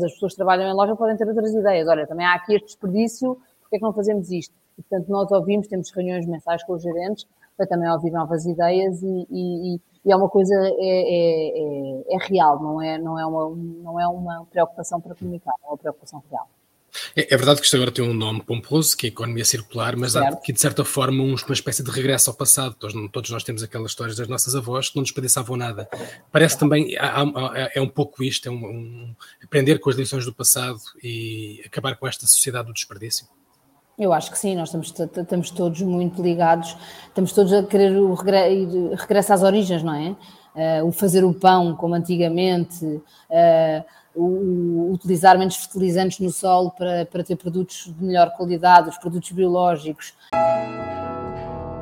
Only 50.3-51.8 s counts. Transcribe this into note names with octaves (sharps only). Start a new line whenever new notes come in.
B2 E5 G#5
A3 E4
F#2
E3 B3 F#4
E1
E2 D#3